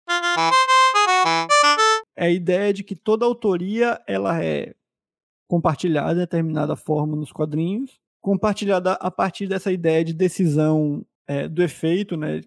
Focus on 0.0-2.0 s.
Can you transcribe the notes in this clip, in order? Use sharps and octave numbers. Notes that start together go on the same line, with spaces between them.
F4
F4
E3
C5
C5
G#4
F#4
E3
D5
D4
A4